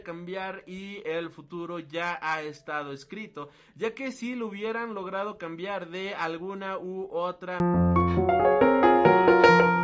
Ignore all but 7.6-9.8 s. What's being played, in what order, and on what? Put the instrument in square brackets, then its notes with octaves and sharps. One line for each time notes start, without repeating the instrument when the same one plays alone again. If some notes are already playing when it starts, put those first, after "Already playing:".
Already playing: [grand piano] F3
F2
[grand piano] F4 [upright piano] C#6
[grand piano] F#3
[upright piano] F5
[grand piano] G#4
[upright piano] C#5
[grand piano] C4 [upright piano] A#4
[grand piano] F4 [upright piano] G#4
[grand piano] F#3 [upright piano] A#4
[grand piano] F4 [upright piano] A#4
[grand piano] F3 [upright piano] A#4
[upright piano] A#4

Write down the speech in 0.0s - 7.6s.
cambiar y el futuro ya ha estado escrito, ya que si lo hubieran logrado cambiar de alguna u otra